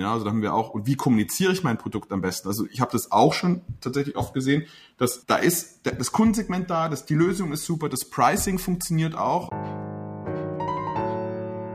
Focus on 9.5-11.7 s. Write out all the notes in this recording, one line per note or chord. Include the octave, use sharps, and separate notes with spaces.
G#2 D#3 F#3 A5
G2 D#3 F#3
A#5
B5
C6
A#5
A2 F#3 A5